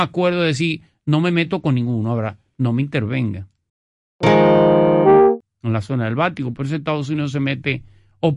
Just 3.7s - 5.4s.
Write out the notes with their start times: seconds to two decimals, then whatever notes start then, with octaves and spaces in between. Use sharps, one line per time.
4.23 D#3 F3 G#3
5.06 A#3 G4